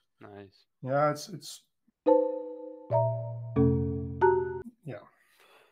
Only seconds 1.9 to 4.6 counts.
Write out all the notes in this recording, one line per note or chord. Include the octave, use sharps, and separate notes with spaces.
D#4 B4 C5 A5
A#2 D5 E5 A#5
F2 C3 A3 C#4 A4
F#4 G4 A5 A#5 F#6